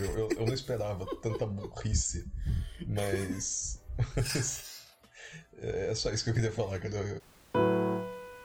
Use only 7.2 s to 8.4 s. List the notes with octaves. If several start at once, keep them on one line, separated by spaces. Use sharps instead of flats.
A2 F#3 B4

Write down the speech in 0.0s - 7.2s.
Eu, eu, eu não esperava tanta burrice. Mas. É só isso que eu queria falar, cara.